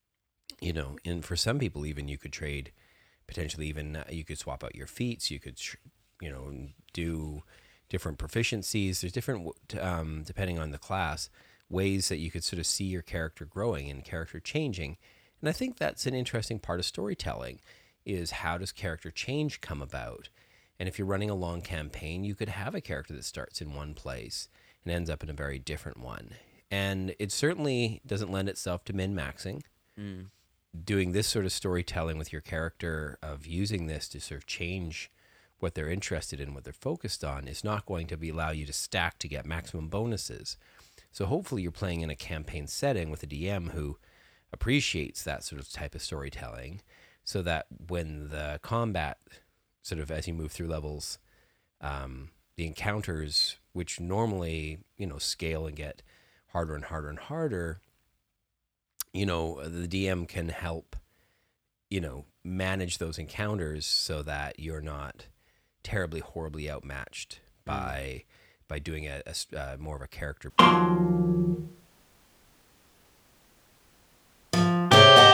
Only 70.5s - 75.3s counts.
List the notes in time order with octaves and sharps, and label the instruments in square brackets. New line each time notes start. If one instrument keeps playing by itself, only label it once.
[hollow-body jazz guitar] D#2 F3 F#3 A#3 C6
[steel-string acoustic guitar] F3
[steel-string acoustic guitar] C3 G#4 C#5 [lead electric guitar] G4
[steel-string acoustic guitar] D#5 F#5 A5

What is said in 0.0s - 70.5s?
you know, and for some people even you could trade, potentially even uh, you could swap out your feats. You could, you know, do different proficiencies. There's different, um, depending on the class, ways that you could sort of see your character growing and character changing. And I think that's an interesting part of storytelling is how does character change come about? And if you're running a long campaign, you could have a character that starts in one place and ends up in a very different one. And it certainly doesn't lend itself to min maxing. Doing this sort of storytelling with your character, of using this to sort of change what they're interested in, what they're focused on, is not going to be allow you to stack to get maximum bonuses. So hopefully you're playing in a campaign setting with a DM who appreciates that sort of type of storytelling so that when the combat sort of as you move through levels um, the encounters which normally you know scale and get harder and harder and harder you know the dm can help you know manage those encounters so that you're not terribly horribly outmatched by by doing a uh, more of a character